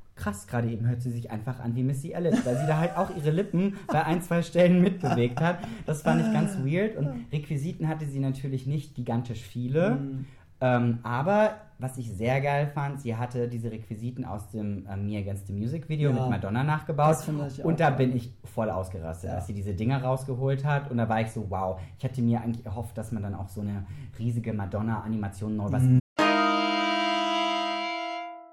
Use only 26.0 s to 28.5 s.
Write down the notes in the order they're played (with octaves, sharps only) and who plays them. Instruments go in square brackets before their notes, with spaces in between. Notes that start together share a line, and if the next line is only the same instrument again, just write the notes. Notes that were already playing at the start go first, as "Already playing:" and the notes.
[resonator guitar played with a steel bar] G#3 A#4 D#5 [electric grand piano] D#4 [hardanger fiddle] E4 F5